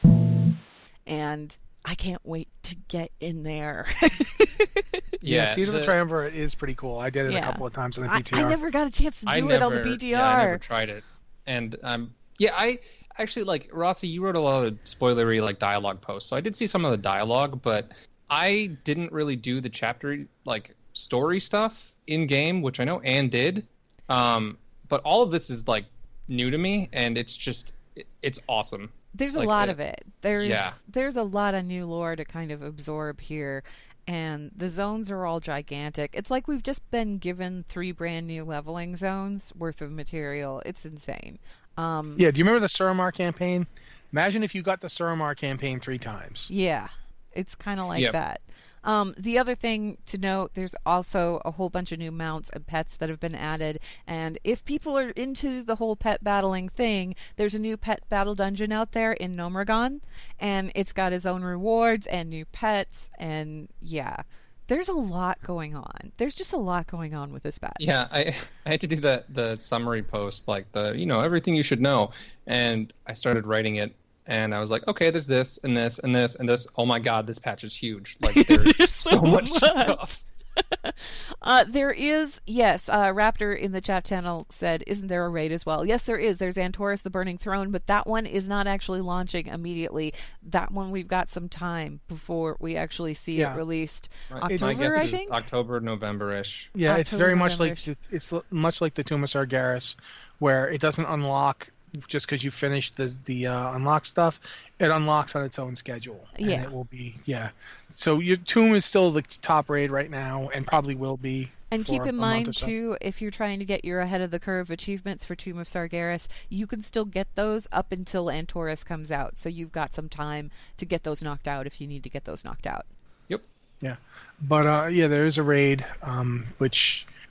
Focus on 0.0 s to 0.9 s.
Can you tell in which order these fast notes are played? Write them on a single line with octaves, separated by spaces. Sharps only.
E3 A3 A#2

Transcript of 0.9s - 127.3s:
and I can't wait to get in there. yeah, Seat of the, the- Triumvirate is pretty cool. I did it Yeah. a couple of times on the I, I never got a chance to do I it never, on the PTR. Yeah, I never tried it, and um, yeah, I actually like Rossi. You wrote a lot of spoilery like dialogue posts, so I did see some of the dialogue, but I didn't really do the chapter like story stuff in game, which I know Anne did. Um, but all of this is like new to me, and it's just it, it's awesome. there's a lot uh, of it. There's yeah. there's a lot of new lore to kind of absorb here. And the zones are all gigantic. It's like we've just been given three brand new leveling zones worth of material. It's insane. Um, Yeah, do you remember the Suramar campaign? Imagine if you got the Suramar campaign three times. Yeah, it's kind of like Yep. that. Um, the other thing to note, there's also a whole bunch of new mounts and pets that have been added. And if people are into the whole pet battling thing, there's a new pet battle dungeon out there in Gnomeregan, and it's got its own rewards and new pets. And yeah, there's a lot going on. There's just a lot going on with this patch. Yeah, I I had to do the the summary post, like the you know everything you should know, and I started writing it, and I was like, okay, there's this and this and this and this. Oh my god, this patch is huge! Like there's, There's so, so much, much. stuff. Uh, there is, yes, uh, Raptor in the chat channel said, Isn't there a raid as well? Yes, there is. There's Antorus the Burning Throne, but that one is not actually launching immediately. That one we've got some time before we actually see Yeah. it released. My October, guess I is think? October, November-ish. Yeah, it's very October, much like it's much like the Tomb of Sargeras, where it doesn't unlock just because you finished the the uh, unlock stuff. It unlocks on its own schedule. and Yeah. it will be yeah. So your tomb is still the top raid right now, and probably will be. And keep in a month or mind so. too, if you're trying to get your ahead of the curve achievements for Tomb of Sargeras, you can still get those up until Antorus comes out. So you've got some time to get those knocked out if you need to get those knocked out. Yep. Yeah, but uh, yeah, there is a raid, um, which,